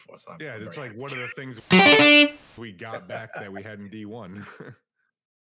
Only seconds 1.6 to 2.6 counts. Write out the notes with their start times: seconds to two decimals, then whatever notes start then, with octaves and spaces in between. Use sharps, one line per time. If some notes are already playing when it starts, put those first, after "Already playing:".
1.72 F#3
1.79 G4
1.86 D4
1.92 A4
1.99 D4